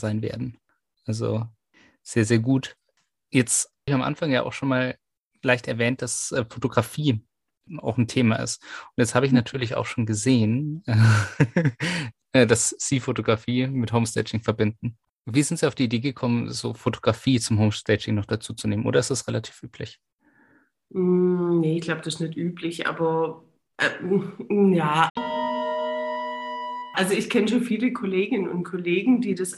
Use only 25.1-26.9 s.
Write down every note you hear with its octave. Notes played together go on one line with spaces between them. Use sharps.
B3 A#4 D#5 B5